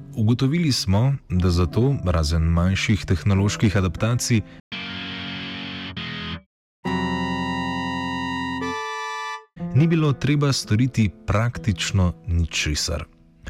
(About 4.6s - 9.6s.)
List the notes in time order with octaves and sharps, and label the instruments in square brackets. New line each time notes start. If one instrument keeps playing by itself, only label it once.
[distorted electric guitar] F#2 A#3
E2 G#3
[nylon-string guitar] F2 C3 [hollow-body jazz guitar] F#3 [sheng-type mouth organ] A#5 B5
[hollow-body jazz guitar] A4 [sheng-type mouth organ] A5 B5 D6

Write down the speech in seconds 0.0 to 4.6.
ugotovili smo, da za to, razen manjših tehnoloških adaptacij,